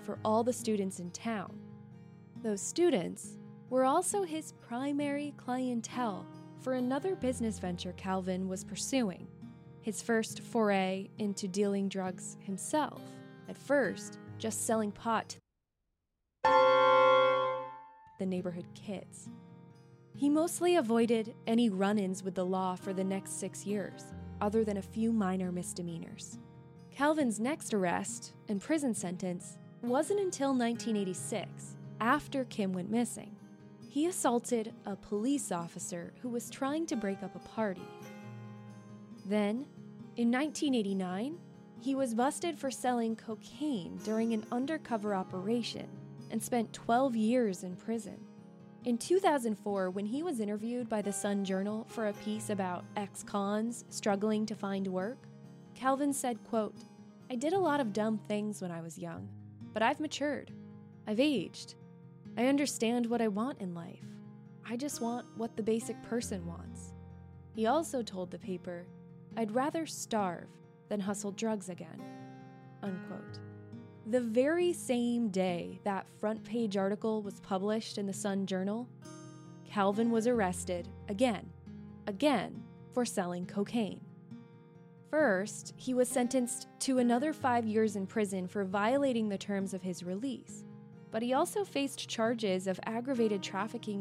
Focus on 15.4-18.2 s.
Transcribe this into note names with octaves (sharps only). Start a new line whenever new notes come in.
C3 C#4 C5 A5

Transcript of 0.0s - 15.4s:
for all the students in town. Those students were also his primary clientele for another business venture Calvin was pursuing his first foray into dealing drugs himself, at first, just selling pot to